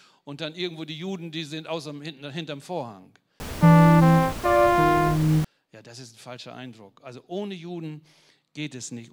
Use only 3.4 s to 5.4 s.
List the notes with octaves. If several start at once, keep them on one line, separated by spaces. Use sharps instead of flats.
E3 D4
C4
F4 D5
D#3